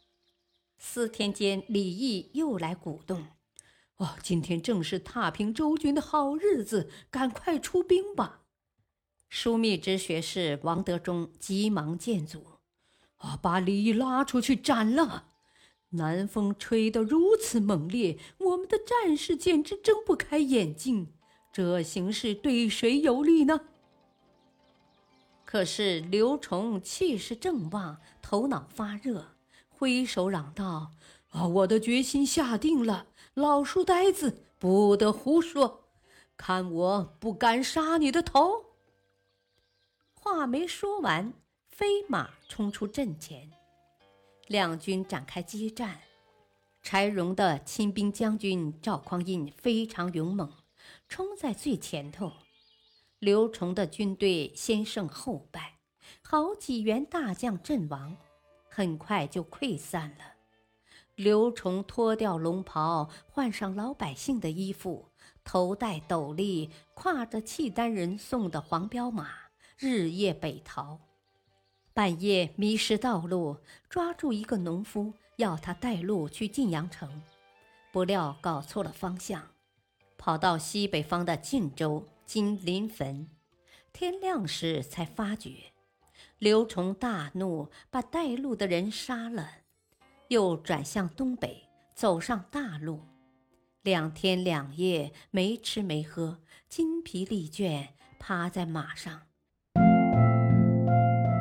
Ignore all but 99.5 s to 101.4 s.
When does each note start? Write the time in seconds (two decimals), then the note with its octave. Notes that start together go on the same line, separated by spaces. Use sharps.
99.76 F3 A3 C4 F5
100.13 A#2 E5
100.50 F3 A3 C4
100.87 A#2 F5
101.25 F3 E5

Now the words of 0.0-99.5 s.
四天间，李毅又来鼓动：“哦，今天正是踏平周军的好日子，赶快出兵吧！”枢密直学士王德忠急忙见阻。啊！把李拉出去斩了！南风吹得如此猛烈，我们的战士简直睁不开眼睛。这形势对谁有利呢？可是刘崇气势正旺，头脑发热，挥手嚷道：“啊！我的决心下定了，老书呆子不得胡说！看我不敢杀你的头！”话没说完。飞马冲出阵前，两军展开激战。柴荣的亲兵将军赵匡胤非常勇猛，冲在最前头。刘崇的军队先胜后败，好几员大将阵亡，很快就溃散了。刘崇脱掉龙袍，换上老百姓的衣服，头戴斗笠，挎着契丹人送的黄骠马，日夜北逃。半夜迷失道路，抓住一个农夫，要他带路去晋阳城，不料搞错了方向，跑到西北方的晋州（今临汾）。天亮时才发觉，刘崇大怒，把带路的人杀了，又转向东北，走上大路。两天两夜没吃没喝，筋疲力倦，趴在马上。